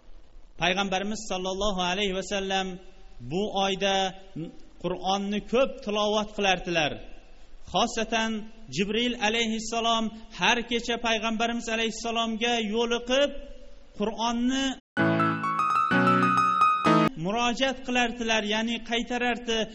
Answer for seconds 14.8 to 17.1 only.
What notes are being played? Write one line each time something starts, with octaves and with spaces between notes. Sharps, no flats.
A2 E3 A3 C#4 F#6
E6
C#6
D#6
D#6
E6
B2 F#3 C#4 F#6
E6
D#6
D#6
D#6
E3 A3 D#4 D#6